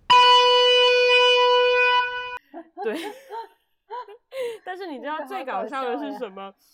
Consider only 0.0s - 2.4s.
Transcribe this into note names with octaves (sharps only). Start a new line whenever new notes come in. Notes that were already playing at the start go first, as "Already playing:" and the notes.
B4 B5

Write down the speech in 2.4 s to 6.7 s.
对。但是你知道最搞笑的是什么？